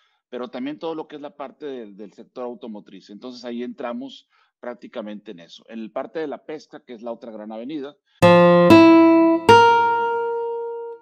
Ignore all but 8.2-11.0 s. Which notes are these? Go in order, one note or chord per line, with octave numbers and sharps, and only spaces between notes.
F3
E4
A#4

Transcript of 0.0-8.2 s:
pero también todo lo que es la parte del, sector automotriz. Entonces ahí entramos prácticamente en eso. En el parte de la pesca, que es la otra gran avenida,